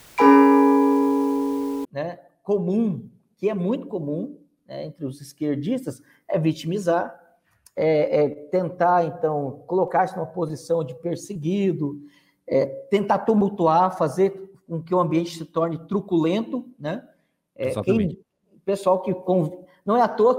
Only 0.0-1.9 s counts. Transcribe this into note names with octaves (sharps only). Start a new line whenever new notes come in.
C#4 G#4 A#4 G#5 B5 D7